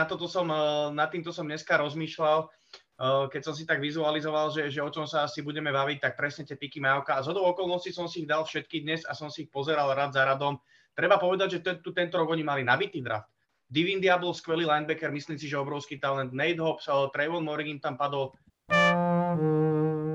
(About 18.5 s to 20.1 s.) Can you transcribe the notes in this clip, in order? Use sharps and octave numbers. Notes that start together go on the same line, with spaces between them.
F3 D5
D#3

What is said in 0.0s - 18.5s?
na toto som, eh, nad týmto som dneska rozmýšľal, eh, keď som si tak vizualizoval, že, že o čom sa asi budeme baviť, tak presne tie piky Majovka. A z hodou okolností som si ich dal všetky dnes a som si ich pozeral rad za radom. Treba povedať, že tu tento rok oni mali nabitý draft. Divin Diablo, skvelý linebacker, myslím si, že obrovský talent. Nate Hobbs, Trayvon Morgan tam padol,